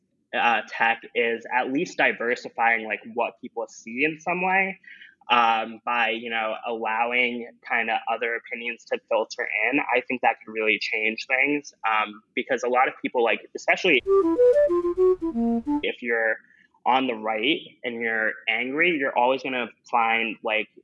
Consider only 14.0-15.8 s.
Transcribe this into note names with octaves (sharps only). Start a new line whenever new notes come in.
G4
E4
B4
D5
F4
F4
F#4
E4
A#3
D4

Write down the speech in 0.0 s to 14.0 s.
uh, tech is at least diversifying like what people see in some way um, by you know allowing kind of other opinions to filter in. I think that could really change things um, because a lot of people like, especially